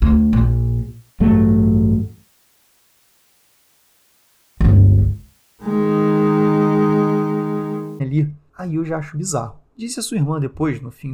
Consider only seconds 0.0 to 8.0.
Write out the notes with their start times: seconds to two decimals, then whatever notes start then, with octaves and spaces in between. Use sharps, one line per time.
0.02 D2
0.33 A#1
1.20 A1 G2 F#3 A3
4.60 G1 C#2
5.63 D#3 G#3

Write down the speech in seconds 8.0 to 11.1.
ali, aí eu já acho bizarro. Disse a sua irmã depois, no fim